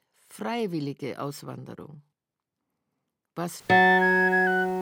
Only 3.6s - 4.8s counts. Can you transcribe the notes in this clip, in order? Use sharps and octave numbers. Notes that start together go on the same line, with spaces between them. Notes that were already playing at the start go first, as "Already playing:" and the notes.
F#3 A6
G#6
G#6
F#6